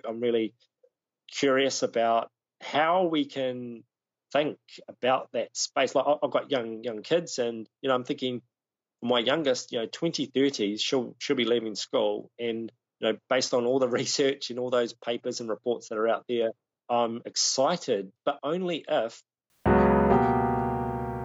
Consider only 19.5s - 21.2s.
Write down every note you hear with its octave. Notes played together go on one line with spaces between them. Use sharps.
C#2 C#3 F#3 B3 F#4
B2 A#3 G4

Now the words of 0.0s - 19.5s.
I'm really curious about how we can think about that space. Like I've got young young kids, and you know, I'm thinking my youngest, you know, 2030s, she'll she'll be leaving school, and you know, based on all the research and all those papers and reports that are out there, I'm excited, but only if